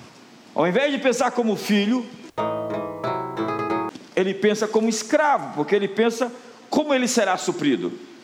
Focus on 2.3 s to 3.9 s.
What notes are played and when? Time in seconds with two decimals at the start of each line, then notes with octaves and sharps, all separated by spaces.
2.38 A2 E3 D#4
2.70 G#2 E3
3.04 C3 F#3 E4
3.37 A2 E3 E4
3.48 G#4
3.59 G#4
3.70 A2 F#3 G#4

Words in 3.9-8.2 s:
ele pensa como escravo, porque ele pensa como ele será suprido.